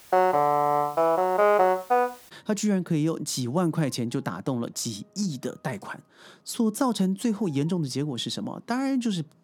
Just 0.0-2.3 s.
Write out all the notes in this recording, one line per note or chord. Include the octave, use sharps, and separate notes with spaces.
F#3
D3
E3
F#3
G#3
F#3
B3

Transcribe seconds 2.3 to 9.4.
他居然可以用几万块钱就打动了几亿的贷款，所造成最后严重的结果是什么？当然就是。